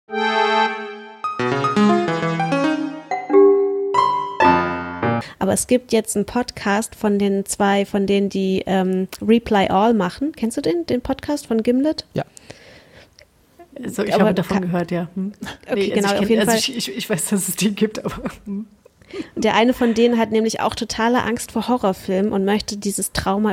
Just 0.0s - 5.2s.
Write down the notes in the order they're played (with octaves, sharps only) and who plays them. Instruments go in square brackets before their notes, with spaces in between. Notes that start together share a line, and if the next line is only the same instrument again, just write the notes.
[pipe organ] A3 G#4 A4 G5
[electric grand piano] D#6
B2
C#3
D#6
G#3
F4
E3
E3
G5
C#4
D#4
[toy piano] F#5
D4 G4
[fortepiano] B5 C6
[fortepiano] F2 A5 [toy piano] F4 D#5
[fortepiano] A#2